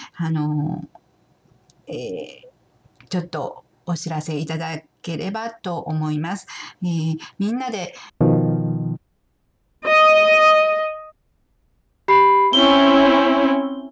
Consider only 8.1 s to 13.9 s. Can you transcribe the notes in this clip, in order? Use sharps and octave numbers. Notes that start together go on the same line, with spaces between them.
B2 D#3 F3
D#5
G4 B5 C7
C4 C#4 E4 G7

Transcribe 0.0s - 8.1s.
あの、えー、ちょっとお知らせいただければと思います。えー、みんなで